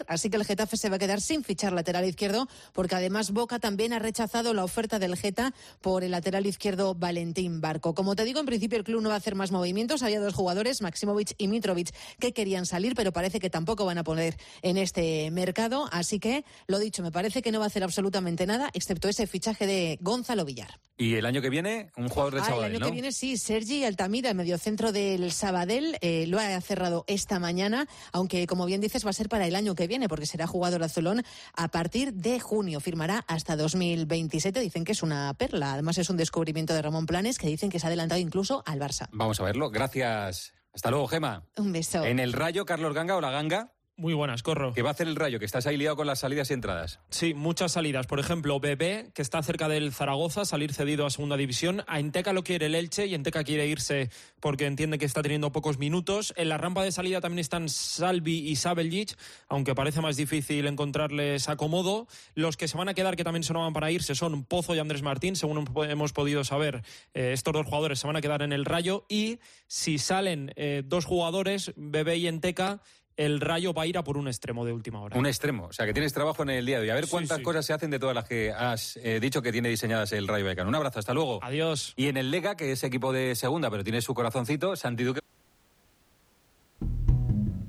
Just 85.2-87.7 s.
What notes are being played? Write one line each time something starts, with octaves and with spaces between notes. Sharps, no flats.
D#1
B2
G#2
F#2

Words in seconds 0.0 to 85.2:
Así que el Getafe se va a quedar sin fichar lateral izquierdo, porque además Boca también ha rechazado la oferta del Geta por el lateral izquierdo Valentín Barco. Como te digo, en principio el club no va a hacer más movimientos. Había dos jugadores, Maximovic y Mitrovic, que querían salir, pero parece que tampoco van a poner en este mercado. Así que, lo dicho, me parece que no va a hacer absolutamente nada, excepto ese fichaje de Gonzalo Villar. Y el año que viene, un jugador de ah, Sabadell, El año ¿no? que viene sí, Sergi Altamira, el mediocentro del Sabadell, eh, lo ha cerrado esta mañana, aunque como bien dices va a ser para el año que viene, porque será jugador azulón a partir de junio. Firmará hasta 2027. Dicen que es una perla. Además es un descubrimiento de Ramón Planes, que dicen que se ha adelantado incluso al Barça. Vamos a verlo. Gracias. Hasta luego, Gema. Un beso. En el Rayo, Carlos Ganga o la Ganga. Muy buenas, corro. ¿Qué va a hacer el Rayo? Que estás ahí liado con las salidas y entradas. Sí, muchas salidas. Por ejemplo, Bebé, que está cerca del Zaragoza, salir cedido a segunda división. A Enteca lo quiere el Elche y Enteca quiere irse porque entiende que está teniendo pocos minutos. En la rampa de salida también están Salvi y Sabeljic, aunque parece más difícil encontrarles acomodo. Los que se van a quedar, que también sonaban para irse, son Pozo y Andrés Martín. Según hemos podido saber, eh, estos dos jugadores se van a quedar en el Rayo. Y si salen eh, dos jugadores, Bebé y Enteca, el Rayo va a ir a por un extremo de última hora. Un extremo. O sea, que tienes trabajo en el día de hoy. A ver cuántas sí. cosas se hacen de todas las que has eh, dicho que tiene diseñadas el Rayo Vallecano. Un abrazo, hasta luego. Adiós. Y en el Lega, que es equipo de segunda, pero tiene su corazoncito, Santi Duque.